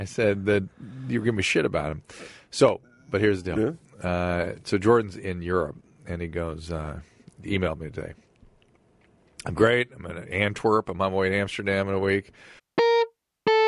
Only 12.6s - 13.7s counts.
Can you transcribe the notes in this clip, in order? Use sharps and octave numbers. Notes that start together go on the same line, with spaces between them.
A#4
A4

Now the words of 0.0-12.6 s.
I said that you were giving me shit about him. So, but here's the deal. Uh, so Jordan's in Europe, and he goes, uh, emailed me today. I'm great. I'm in Antwerp. I'm on my way to Amsterdam in a week.